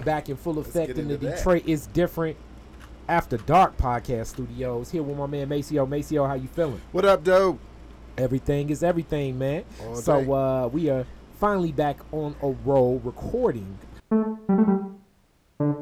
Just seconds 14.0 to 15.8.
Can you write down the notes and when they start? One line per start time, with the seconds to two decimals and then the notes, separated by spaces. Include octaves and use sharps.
14.11 A3
14.49 G3
14.58 A3
14.67 G3
15.60 D3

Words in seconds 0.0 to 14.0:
are back in full effect in the that. Detroit is different after dark podcast studios. Here with my man Maceo. Maceo, how you feeling? What up, dope? Everything is everything, man. All so day. uh, we are finally back on a roll recording